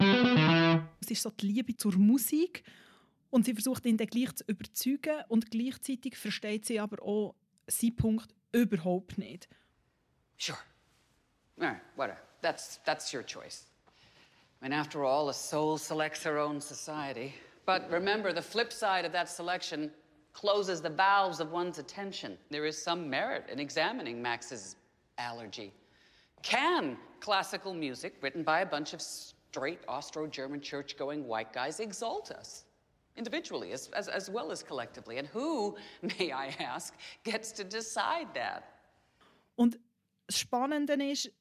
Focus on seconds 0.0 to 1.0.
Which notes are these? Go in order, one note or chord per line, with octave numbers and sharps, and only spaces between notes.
G3
B3
B3
D#3
E3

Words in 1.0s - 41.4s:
es ist so die Liebe zur Musik und sie versucht ihn dann gleich zu überzeugen und gleichzeitig versteht sie aber auch seinen Punkt überhaupt nicht. Sure. All right, whatever. That's, that's your choice. I mean, after all, a soul selects her own society. But remember, the flip side of that selection closes the valves of one's attention. There is some merit in examining Max's allergy. Can classical music, written by a bunch of straight Austro German church going white guys, exalt us? Individually as, as, as well as collectively. And who, may I ask, gets to decide that? Und das Spannende ist,